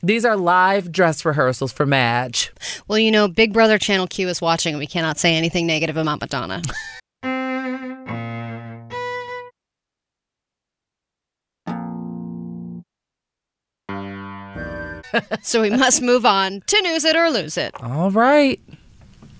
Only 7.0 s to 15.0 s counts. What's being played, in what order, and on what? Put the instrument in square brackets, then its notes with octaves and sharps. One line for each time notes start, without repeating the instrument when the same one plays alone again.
[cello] C4
A#2
B4
[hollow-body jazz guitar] F2 A#2
[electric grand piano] G2 [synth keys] F5
[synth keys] A#1 E2 D#3 [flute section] D5 G6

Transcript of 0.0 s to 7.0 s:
These are live dress rehearsals for Madge. Well, you know, Big Brother Channel Q is watching, and we cannot say anything negative about Madonna.